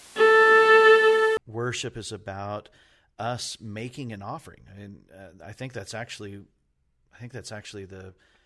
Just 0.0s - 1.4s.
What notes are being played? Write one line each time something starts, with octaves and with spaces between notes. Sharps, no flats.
A4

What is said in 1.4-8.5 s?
Worship is about us making an offering. And uh, I think that's actually, I think that's actually the